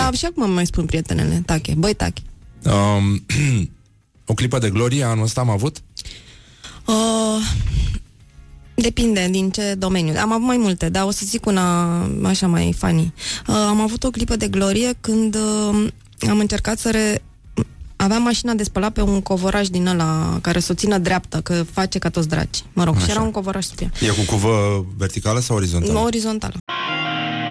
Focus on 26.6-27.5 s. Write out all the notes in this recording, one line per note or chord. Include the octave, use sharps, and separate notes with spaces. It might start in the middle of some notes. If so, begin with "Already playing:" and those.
B1 C#3 F4
D#3 C4 F5
A#2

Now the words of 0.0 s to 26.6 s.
Da, și acum îmi mai spun prietenele. Tache. Băi, tache. Um, o clipă de glorie anul ăsta am avut? Uh, depinde din ce domeniu. Am avut mai multe, dar o să zic una așa mai funny. Uh, am avut o clipă de glorie când uh, am încercat să re... Aveam mașina de spălat pe un covoraj din ăla care să o țină dreaptă, că face ca toți draci. Mă rog, Așa. și era un covoraj sub ea. E cu cuvă verticală sau orizontală? Orizontală.